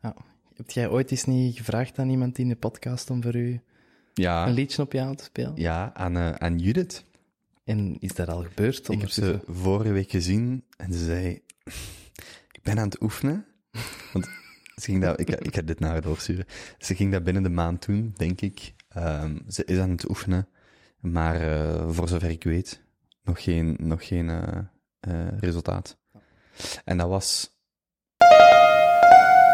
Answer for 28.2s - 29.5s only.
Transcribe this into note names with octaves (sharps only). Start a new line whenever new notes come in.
F5
D#5
F5
F5
F5
F#5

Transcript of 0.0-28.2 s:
Ja. Heb jij ooit eens niet gevraagd aan iemand in de podcast om voor u een Ja, liedje op piano te spelen? ja, aan, eh, aan Judith. En is dat al gebeurd? Ik heb ze vorige week gezien en ze zei, ik ben aan het oefenen. Want ze ging dat, ik, ik heb dit naar doorsturen. Ze ging dat binnen de maand doen, denk ik. Ehm, ze is aan het oefenen, maar eh, voor zover ik weet, nog geen, nog geen eh, eh, resultaat. En dat was,